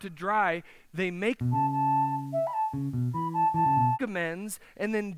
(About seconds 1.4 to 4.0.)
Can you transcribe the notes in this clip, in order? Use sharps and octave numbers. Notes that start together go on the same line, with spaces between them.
B2
C#3 A5
A5
E5
B5
A5
C#3
B2
E3 B5
A5
E3 A5
C#3
B2